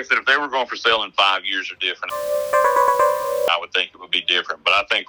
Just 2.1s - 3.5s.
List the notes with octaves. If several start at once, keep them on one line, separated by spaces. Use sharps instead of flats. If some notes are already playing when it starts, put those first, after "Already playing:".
Already playing: C5 D5
C5 D5
B4 C#5
B4 C#5
B4 C#5
C5 D5